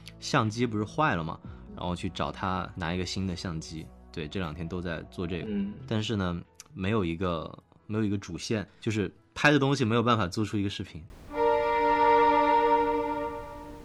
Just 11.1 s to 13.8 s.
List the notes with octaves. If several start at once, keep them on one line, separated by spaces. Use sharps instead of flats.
D4 A#4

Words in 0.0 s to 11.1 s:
相机不是坏了嘛，然后去找他拿一个新的相机。对，这两天都在做这个，嗯，但是呢，没有一个没有一个主线，就是拍的东西没有办法做出一个视频。